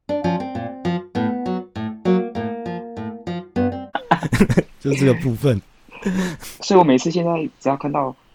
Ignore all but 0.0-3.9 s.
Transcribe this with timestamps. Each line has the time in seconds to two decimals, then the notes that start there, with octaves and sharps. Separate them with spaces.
0.09 D4
0.24 F3 C#4
0.40 C4
0.55 A#2
0.85 F3
1.15 A2 B3
1.46 F#3
1.76 A2
2.05 F#3 A#3
2.35 A2 A#3
2.66 F3
2.97 A2
3.27 F3
3.56 G2 B3
3.72 C4